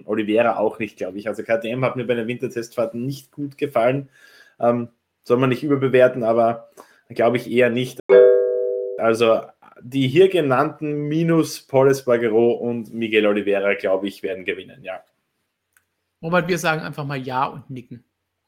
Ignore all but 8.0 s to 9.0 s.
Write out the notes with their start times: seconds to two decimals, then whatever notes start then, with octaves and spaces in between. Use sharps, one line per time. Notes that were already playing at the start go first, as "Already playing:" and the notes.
8.09 G4 A4 B4 D5 D#5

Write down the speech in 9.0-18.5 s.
Also die hier genannten minus Paul Espargaro und Miguel Oliveira, glaube ich, werden gewinnen, ja. Robert, wir sagen einfach mal Ja und nicken.